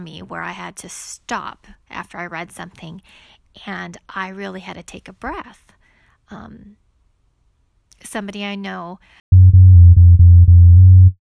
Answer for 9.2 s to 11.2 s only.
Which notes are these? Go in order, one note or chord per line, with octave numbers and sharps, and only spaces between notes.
F#2
F#2
F2
F2
F2
F2
F#2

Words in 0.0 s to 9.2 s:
me where I had to stop after I read something and I really had to take a breath. Um, somebody I know